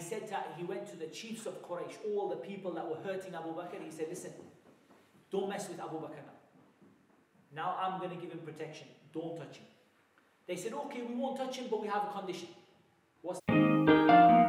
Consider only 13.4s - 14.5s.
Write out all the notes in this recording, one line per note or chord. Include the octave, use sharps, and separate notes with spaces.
D#3 G#3 A#3 C4 D#5
D#4 G4 G#4 A#4 G5
F2 D4 F4 F5
A#3 B3